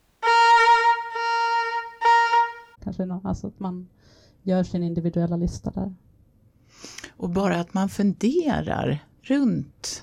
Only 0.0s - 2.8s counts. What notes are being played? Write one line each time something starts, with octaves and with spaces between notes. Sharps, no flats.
A#4
A#4
A#4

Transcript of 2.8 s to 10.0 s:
Kanske någon, alltså att man gör sin individuella lista där. Och bara att man funderar runt